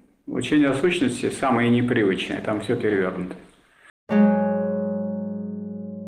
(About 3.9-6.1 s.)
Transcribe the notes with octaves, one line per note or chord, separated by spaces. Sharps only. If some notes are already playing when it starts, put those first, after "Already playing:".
G#2 F#3 G#3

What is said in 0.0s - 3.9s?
учение о сущности самое непривычное, там все перевернуто.